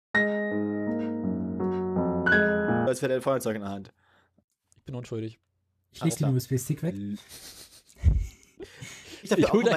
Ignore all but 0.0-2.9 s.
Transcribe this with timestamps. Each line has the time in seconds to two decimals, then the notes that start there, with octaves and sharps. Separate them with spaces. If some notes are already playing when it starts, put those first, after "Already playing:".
0.14 G#3 A#6
0.51 G#2
0.87 A#3
1.23 F#2
1.59 F#3
1.96 F2
2.26 F#6
2.32 G#3 G#6
2.68 A#2